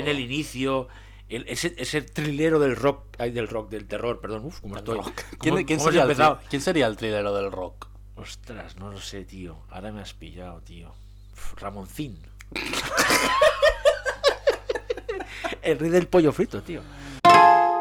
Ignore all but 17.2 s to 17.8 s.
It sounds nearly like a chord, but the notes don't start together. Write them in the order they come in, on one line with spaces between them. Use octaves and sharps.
F4 A4 G#4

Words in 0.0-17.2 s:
el inicio. El- ese, ese trilero del rock, ay, del rock, del terror, perdón, uf, como estoy. ¿Quién, ¿Cómo- quién cómo sería el, quién sería el trilero del rock? Ostras, no lo sé, tío. Ahora me has pillado, tío. Ramoncín. El rey del pollo frito, tío.